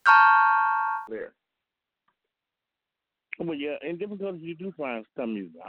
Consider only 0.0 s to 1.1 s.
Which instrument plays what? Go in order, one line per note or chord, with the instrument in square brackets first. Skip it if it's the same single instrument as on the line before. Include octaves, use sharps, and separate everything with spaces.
[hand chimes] A5 A#5 C#6 F6 G6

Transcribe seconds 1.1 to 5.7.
there. Well, yeah, in different cultures you do find some music.